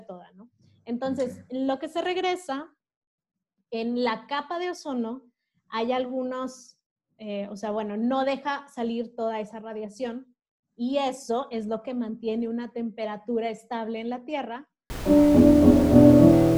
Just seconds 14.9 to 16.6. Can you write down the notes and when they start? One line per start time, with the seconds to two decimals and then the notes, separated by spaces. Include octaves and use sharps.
15.06 F#3 D4
15.34 E2 D4
15.62 E2 C#4
15.77 C#4
15.91 B2 D4
16.05 C#4
16.20 E3 C#4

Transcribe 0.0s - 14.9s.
toda, ¿no? Entonces, lo que se regresa, en la capa de ozono hay algunos, eh, o sea, bueno, no deja salir toda esa radiación y eso es lo que mantiene una temperatura estable en la Tierra